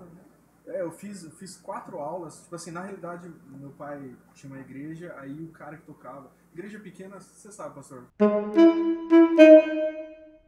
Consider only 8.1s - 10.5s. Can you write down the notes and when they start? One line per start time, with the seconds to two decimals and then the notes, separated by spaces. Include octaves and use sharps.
8.21 G#3
8.57 E4
9.11 E4
9.39 D#4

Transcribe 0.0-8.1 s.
né? É, eu fiz, eu fiz quatro aulas. Tipo assim, na realidade, meu pai tinha uma igreja, aí o cara que tocava. Igreja pequena, você sabe, pastor?